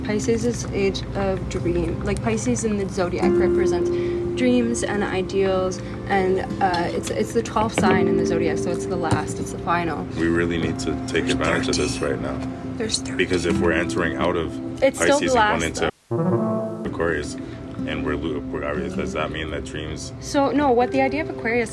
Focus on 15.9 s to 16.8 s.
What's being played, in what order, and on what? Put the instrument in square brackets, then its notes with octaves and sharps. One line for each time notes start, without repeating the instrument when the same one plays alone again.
[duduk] A#2
E3
F#3
A#2
A3